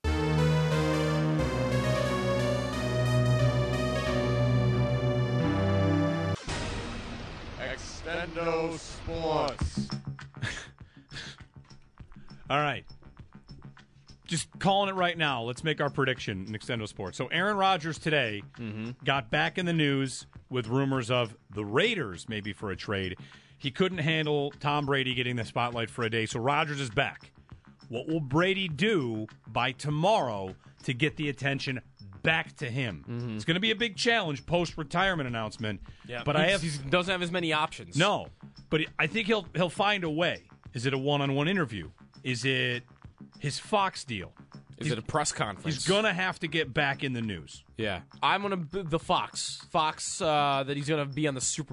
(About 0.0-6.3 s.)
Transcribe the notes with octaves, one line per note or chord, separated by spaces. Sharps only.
D#2 D#3 A4
B4
D#2 D#3 C5
D5
C2 B2 C5
C#5
D#5
D5
C2 B2 C#5
D5
C2 B2 D#5
D#5
D#5
C2 B2 D5
D#5
C#5
C2 B2 D5
C2 B2
G2 E3
G2 E3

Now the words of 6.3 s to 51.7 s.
Extendo Sports. All right, just calling it right now. Let's make our prediction in Extendo Sports. So Aaron Rodgers today mm-hmm. got back in the news with rumors of the Raiders maybe for a trade. He couldn't handle Tom Brady getting the spotlight for a day, so Rodgers is back. What will Brady do by tomorrow to get the attention back to him? Mm-hmm. It's going to be a big challenge post retirement announcement. Yeah, but I have he doesn't have as many options. no, but I think he'll he'll find a way. Is it a one-on-one interview? Is it his Fox deal? Is it a press conference? He's gonna have to get back in the news. Yeah, I'm gonna b- the Fox Fox uh, that he's gonna be on the Super